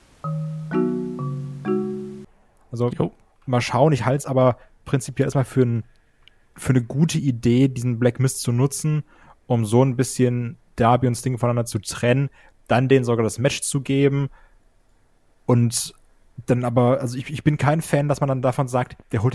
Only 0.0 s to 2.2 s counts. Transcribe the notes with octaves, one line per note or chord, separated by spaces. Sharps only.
D#3
F#3 B3 D#4 F#4
C#3
G#3 D#4 F#4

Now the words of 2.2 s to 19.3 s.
Also jo. mal schauen. Ich halte es aber prinzipiell erstmal für, ein, für eine gute Idee, diesen Black Mist zu nutzen um so ein bisschen Darby und Sting voneinander zu trennen, dann denen sogar das Match zu geben und dann aber, also ich, ich bin kein Fan, dass man dann davon sagt, der holt